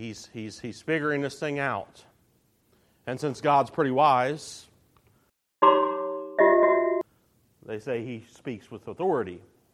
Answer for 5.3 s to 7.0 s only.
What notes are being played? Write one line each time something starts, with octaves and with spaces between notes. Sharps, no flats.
D#4 G4 C#5 A#5 C6 D6
F4 G4 D#5 E5
F#4 E5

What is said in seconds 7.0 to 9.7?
they say he speaks with authority,